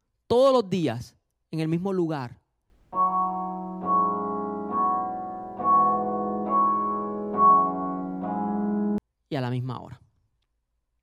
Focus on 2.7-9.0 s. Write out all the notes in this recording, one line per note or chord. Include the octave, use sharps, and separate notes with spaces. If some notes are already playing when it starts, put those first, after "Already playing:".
F#3 E4 C#5
G#2 G#3 C#4 E4
B2 B3 F#4
G#2 E3 B3 F#4
G#3 E4 G#4 C#5
F#2 E3 C#4 F#4
G#2 G#3 E4 G#4